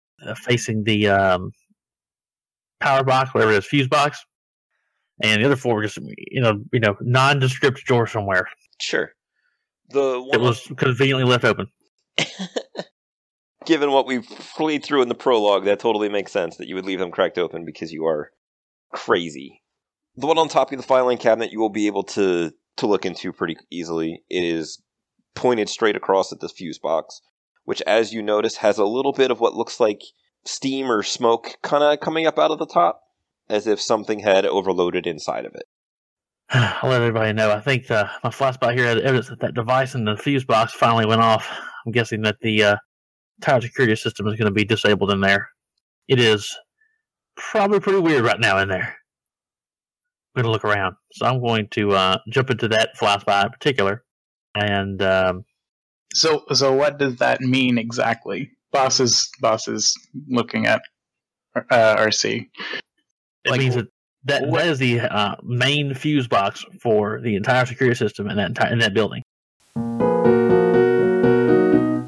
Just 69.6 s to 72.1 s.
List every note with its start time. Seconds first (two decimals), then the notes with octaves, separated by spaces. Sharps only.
69.76 A#2
70.00 F3 A#3 G#4 B4
70.24 A#2 F#4 A#4
70.49 F3 A#3 F#4 A#4
70.74 B2 F#4 A#4
70.98 F#3 A#3
71.23 B2 F#4 A#4
71.47 F#3 A#3 D#4 F#4
71.72 B2 D#4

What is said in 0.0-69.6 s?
uh, facing the um, power box, whatever it is, fuse box and the other four were just you know you know nondescript drawer somewhere. Sure. The one it was conveniently left open. Given what we've played through in the prologue, that totally makes sense that you would leave them cracked open because you are crazy. The one on top of the filing cabinet you will be able to to look into pretty easily. It is pointed straight across at the fuse box, which, as you notice, has a little bit of what looks like steam or smoke kind of coming up out of the top as if something had overloaded inside of it. I'll let everybody know. I think uh, my flashback here had evidence that that device in the fuse box finally went off. I'm guessing that the uh, tower security system is going to be disabled in there. It is probably pretty weird right now in there. Going to look around. So I'm going to uh, jump into that flashback in particular. And um, so, so what does that mean exactly? Boss is boss is looking at uh, RC. It like, means that that, that is the uh, main fuse box for the entire security system in that entire in that building.